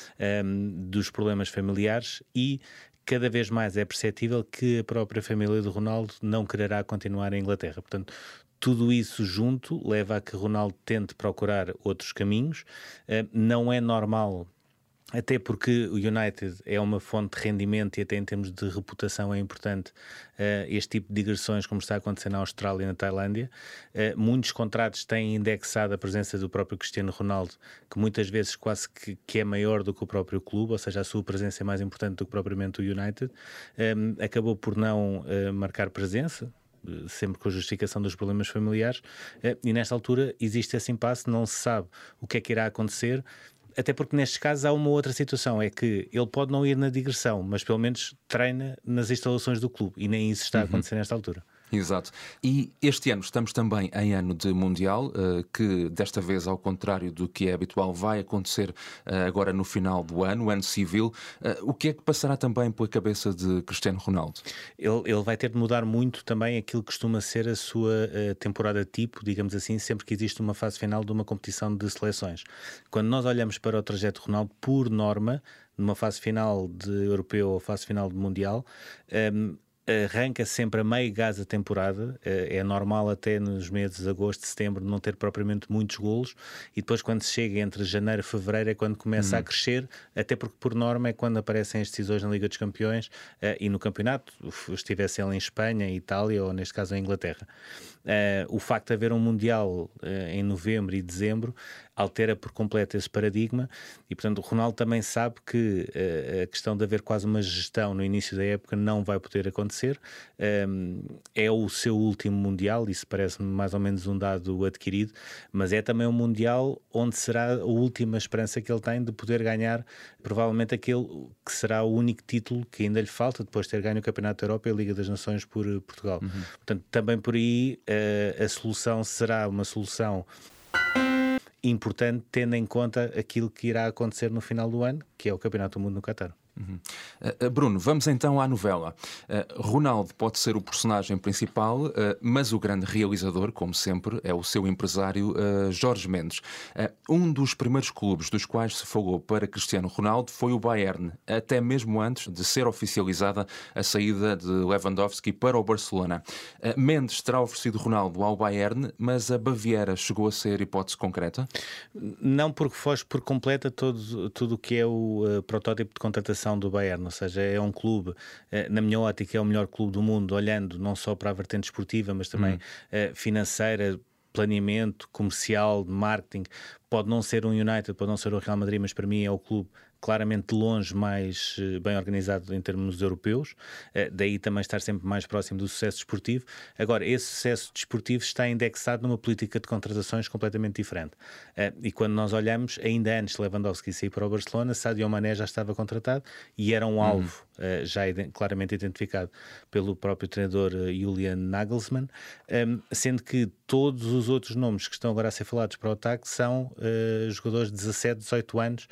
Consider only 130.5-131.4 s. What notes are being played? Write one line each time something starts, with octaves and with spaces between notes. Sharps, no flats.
F6 F#6 B6
C4